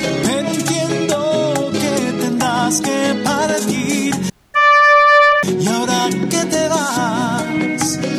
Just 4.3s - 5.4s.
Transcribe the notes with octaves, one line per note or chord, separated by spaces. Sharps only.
D5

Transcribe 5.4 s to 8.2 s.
Y ahora que te vas,